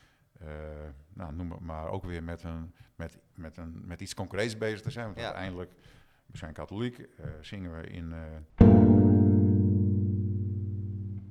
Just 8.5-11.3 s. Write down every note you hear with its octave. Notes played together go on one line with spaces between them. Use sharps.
G2 A#2 A3 A#3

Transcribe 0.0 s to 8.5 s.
uh, nou, noem het maar, ook weer met, een, met, met, een, met iets concreets bezig te zijn. Want uiteindelijk, we zijn katholiek, uh, zingen we in,